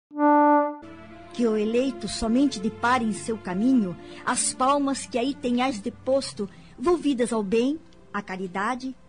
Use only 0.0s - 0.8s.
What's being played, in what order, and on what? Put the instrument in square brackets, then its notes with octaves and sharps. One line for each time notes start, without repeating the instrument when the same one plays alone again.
[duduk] D4